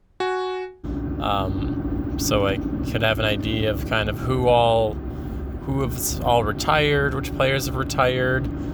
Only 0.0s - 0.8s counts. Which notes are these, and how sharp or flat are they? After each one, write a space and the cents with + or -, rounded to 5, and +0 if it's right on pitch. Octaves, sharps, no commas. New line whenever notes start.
F#4 +0 G#5 +0